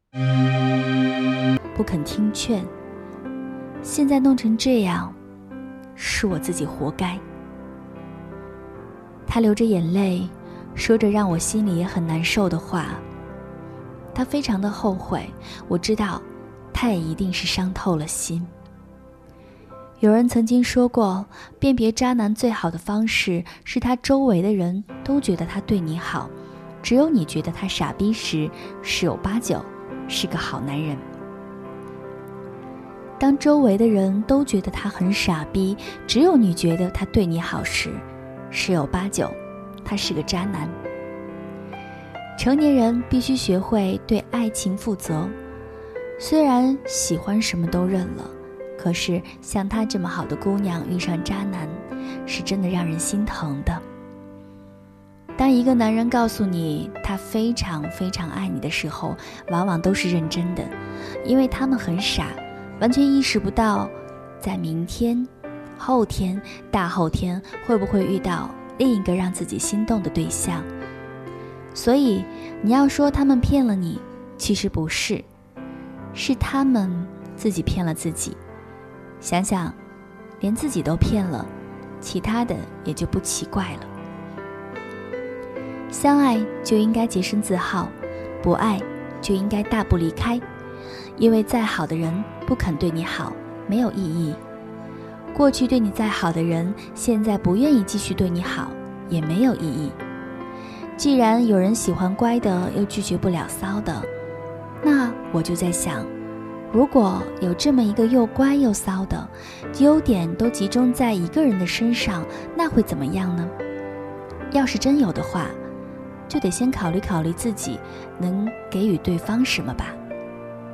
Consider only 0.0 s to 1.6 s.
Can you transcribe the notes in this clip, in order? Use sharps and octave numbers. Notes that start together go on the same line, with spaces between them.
C3 C4 D#5 G5